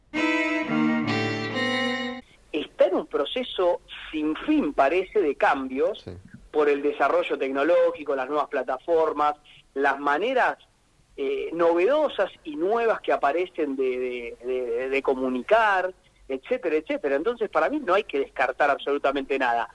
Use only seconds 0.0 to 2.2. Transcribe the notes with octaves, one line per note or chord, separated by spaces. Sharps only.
D#4 E4 B4 E5
D#3 A#3
A2 D3 G4
B3 C4 A#6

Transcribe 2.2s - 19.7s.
está en un proceso sin fin, parece, de cambios Sí. por el desarrollo tecnológico, las nuevas plataformas, las maneras eh, novedosas y nuevas que aparecen de, de- de- de comunicar, etcétera, etcétera. Entonces, para mí no hay que descartar absolutamente nada.